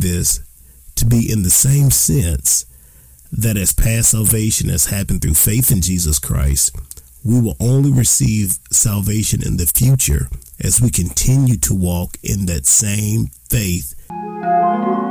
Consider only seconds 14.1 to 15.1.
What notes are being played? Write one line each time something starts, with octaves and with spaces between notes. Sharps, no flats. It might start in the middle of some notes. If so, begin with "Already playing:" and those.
Already playing: F3 G#3 F4 G#5
G#4
F3 F4 F5
G#3 C6
A#3
C4 F#4